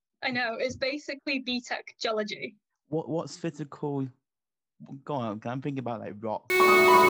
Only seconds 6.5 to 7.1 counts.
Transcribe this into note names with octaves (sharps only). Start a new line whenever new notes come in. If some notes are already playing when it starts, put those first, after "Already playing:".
Already playing: F#4
C#6
D#6
B5
C#6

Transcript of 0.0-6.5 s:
I know it's basically BTEC geology, What what's physical? Go on, I'm thinking about like rocks.